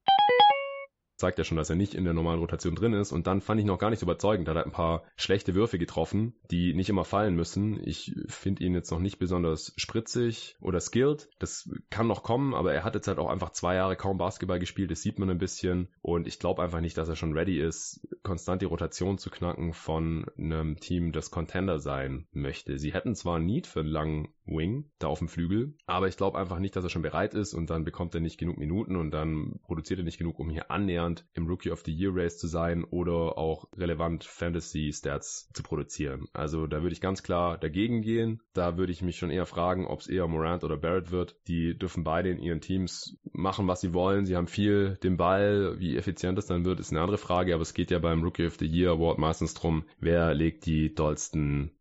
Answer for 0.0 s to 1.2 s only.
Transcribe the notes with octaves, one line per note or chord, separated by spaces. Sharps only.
G5
G#5
B4
G#5
C#5